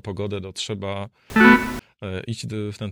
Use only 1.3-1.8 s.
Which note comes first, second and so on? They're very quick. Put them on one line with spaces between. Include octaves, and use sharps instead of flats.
A3 F#4 B3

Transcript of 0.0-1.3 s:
pogodę to trzeba